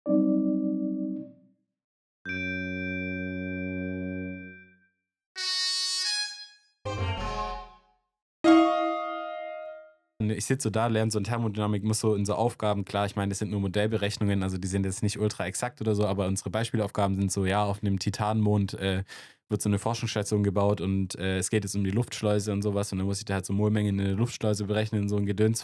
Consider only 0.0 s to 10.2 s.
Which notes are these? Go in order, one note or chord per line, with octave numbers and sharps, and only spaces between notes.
F#3 G3 C4 D#4 D5
F#2 G6 D7
F#4
G#5
G#2 G4 C5
F#2 A3 A#3
E1 F#3 G#3
E4 D#5 F5 C#6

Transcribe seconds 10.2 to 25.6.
ich sitze so da, lerne so in Thermodynamik, muss so in so Aufgaben, klar, ich meine, das sind nur Modellberechnungen, also die sind jetzt nicht ultra exakt oder so, aber unsere Beispielaufgaben sind so, ja, auf einem Titanmond äh, wird so eine Forschungsstation gebaut und äh, es geht jetzt um die Luftschleuse und sowas und dann muss ich da halt so Molmengen in der Luftschleuse berechnen, so ein Gedöns